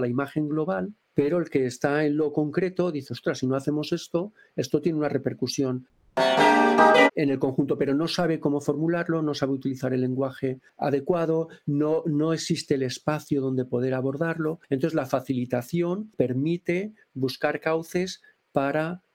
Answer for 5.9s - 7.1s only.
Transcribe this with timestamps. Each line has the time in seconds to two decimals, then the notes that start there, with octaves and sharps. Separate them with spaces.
6.17 C3 G3 F#4
6.37 G#3 A#3 D4 G4
6.78 G#3 A#3 D#4 G4
6.94 C#4 A#4 B4